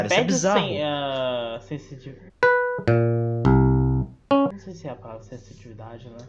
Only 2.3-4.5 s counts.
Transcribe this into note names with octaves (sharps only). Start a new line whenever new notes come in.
B4
A#2
C2
C#4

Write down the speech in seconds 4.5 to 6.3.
Não sei se é a palavra sensitividade, né?